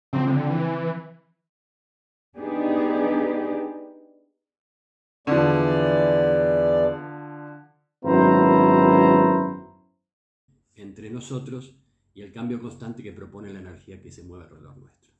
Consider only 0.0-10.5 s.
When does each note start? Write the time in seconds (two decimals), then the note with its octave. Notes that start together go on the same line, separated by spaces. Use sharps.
0.13 C#3 F3 C4
0.27 D3 C4
0.50 E3
2.38 B3 D4 D#4 G4 G#4
5.27 E2 D3 F3 D5
8.05 G#1 F#2 B3 E4 C5 A#5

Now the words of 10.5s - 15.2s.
entre nosotros y el cambio constante que propone la energía que se mueve alrededor nuestro.